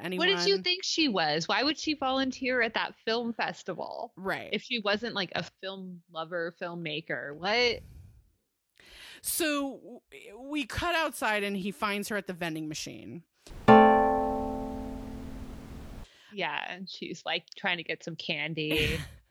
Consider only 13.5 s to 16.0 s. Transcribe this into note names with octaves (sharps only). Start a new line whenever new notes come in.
A3 C4 D5 F5